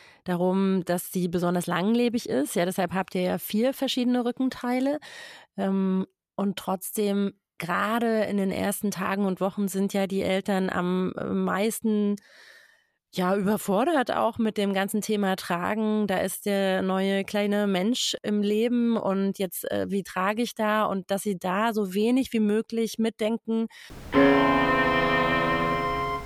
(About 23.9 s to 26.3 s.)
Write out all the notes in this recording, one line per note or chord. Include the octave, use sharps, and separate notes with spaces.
E2 C#3 C4 C#4 G#4 C#5 C6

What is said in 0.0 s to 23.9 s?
darum, dass sie besonders langlebig ist. Ja, deshalb habt ihr ja vier verschiedene Rückenteile. Ähm, und trotzdem, gerade in den ersten Tagen und Wochen sind ja die Eltern am meisten ja, überfordert auch mit dem ganzen Thema Tragen. Da ist der neue kleine Mensch im Leben und jetzt, äh, wie trage ich da? Und dass sie da so wenig wie möglich mitdenken